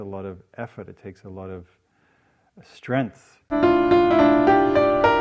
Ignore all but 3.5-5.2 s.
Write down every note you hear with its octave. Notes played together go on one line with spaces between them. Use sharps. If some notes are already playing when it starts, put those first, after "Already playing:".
Already playing: D4 E4
F4
F4
E4
D4
G4
D5
A#4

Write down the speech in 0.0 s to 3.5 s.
a lot of effort, it takes a lot of strength